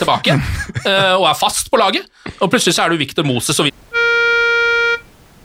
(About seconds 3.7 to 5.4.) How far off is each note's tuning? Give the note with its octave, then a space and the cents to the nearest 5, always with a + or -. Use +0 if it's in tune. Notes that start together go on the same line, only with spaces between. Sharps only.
A#4 +10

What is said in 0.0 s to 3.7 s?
tilbake igjen, eh, og er fast på laget. Og plutselig så er du Victor Moses og